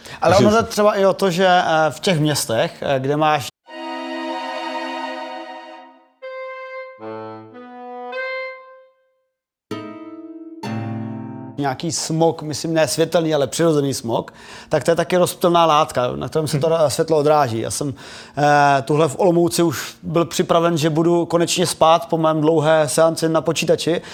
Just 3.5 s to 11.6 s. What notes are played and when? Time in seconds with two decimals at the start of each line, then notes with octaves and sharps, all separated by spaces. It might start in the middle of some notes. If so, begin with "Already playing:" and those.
3.70 C4 E4 D#5 F#5 A#5
6.23 C5
7.00 A2
7.53 B3
8.12 C5
9.71 D#4 E4 A4
10.63 D2 A2 C3 D4 F5 A5